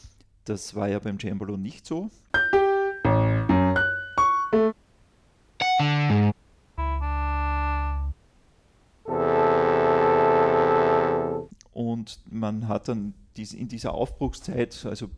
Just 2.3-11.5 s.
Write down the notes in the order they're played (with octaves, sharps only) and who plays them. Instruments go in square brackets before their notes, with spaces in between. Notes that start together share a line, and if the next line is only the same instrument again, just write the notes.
[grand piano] G6
G4
A1
F#2
F#6
C#6
A3
[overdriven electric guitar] F#5
D3
G#2
[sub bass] C#2 [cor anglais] E4
[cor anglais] D4
[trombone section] E2 C3 A4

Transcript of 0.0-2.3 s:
Das war ja beim Cembalo nicht so.